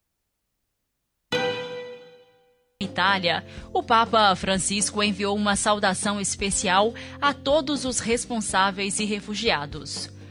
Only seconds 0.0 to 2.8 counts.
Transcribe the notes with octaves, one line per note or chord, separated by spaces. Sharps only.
B4 G5